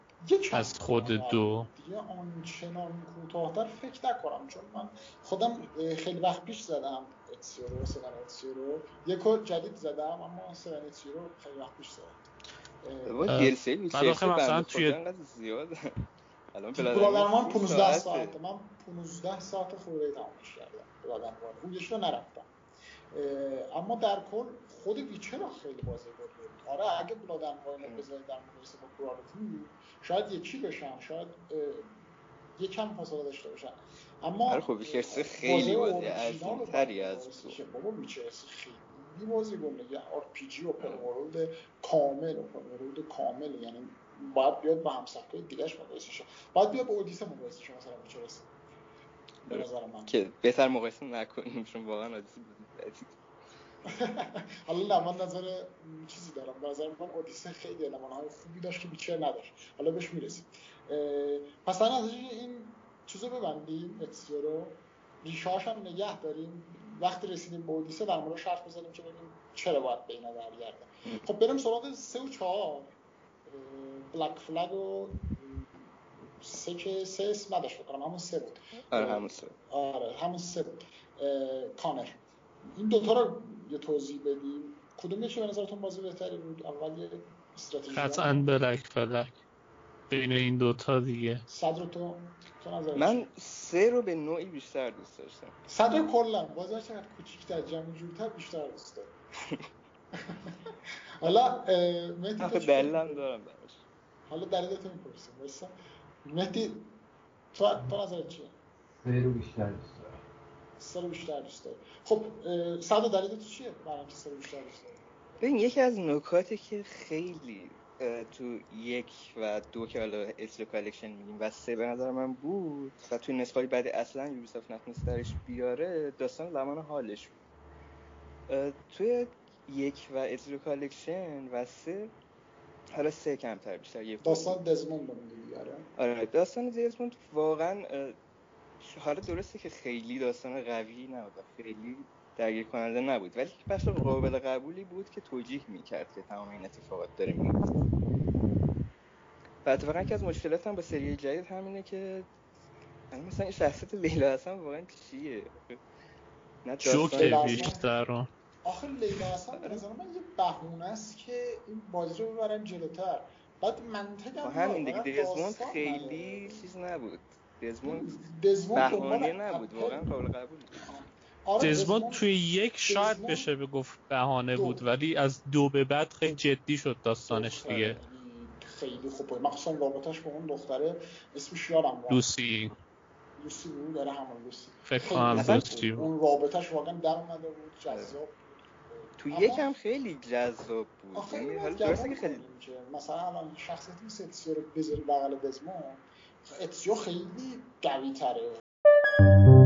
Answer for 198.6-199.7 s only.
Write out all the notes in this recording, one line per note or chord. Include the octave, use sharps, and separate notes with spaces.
D5
G#6
G2
C3